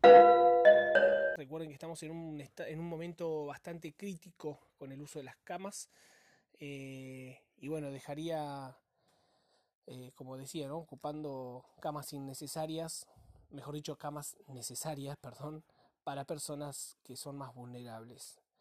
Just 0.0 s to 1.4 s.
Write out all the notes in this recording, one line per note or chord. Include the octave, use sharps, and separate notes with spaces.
F4 B4 F5
D#5
C#5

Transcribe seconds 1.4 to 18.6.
Recuerden que estamos en un, en un momento bastante crítico con el uso de las camas. Eh, y bueno, dejaría, eh, como decía, ocupando camas innecesarias, mejor dicho, camas necesarias, perdón, para personas que son más vulnerables.